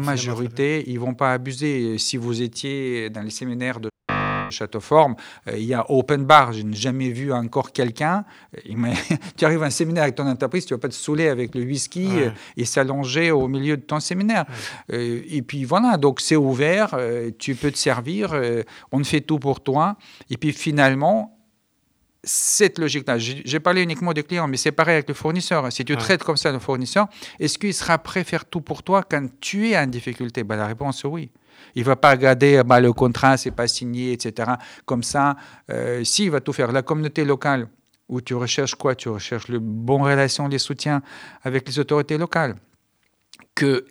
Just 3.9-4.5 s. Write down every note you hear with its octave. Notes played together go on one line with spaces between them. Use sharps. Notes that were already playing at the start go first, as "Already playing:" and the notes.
G1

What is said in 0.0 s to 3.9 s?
majorité, ils ne vont pas abuser. Si vous étiez dans les séminaires de